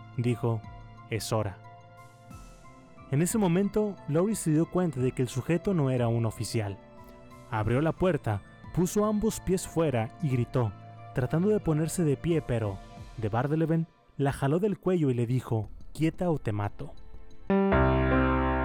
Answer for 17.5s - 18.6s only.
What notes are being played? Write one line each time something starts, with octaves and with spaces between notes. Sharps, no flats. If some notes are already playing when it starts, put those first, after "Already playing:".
Already playing: G3
C2
C4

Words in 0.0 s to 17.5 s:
dijo, es hora. En ese momento, Lori se dio cuenta de que el sujeto no era un oficial. Abrió la puerta, puso ambos pies fuera y gritó, tratando de ponerse de pie, pero de Bardeleven la jaló del cuello y le dijo, quieta o te mato.